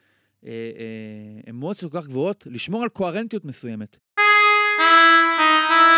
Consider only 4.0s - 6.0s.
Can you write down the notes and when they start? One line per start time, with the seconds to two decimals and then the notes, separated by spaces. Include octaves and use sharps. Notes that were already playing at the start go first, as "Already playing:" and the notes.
4.18 G#4
4.79 E4
5.38 D#4
5.70 E4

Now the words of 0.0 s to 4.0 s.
ואמוציות כל כך גבוהות, לשמור על קוהרנטיות מסוימת.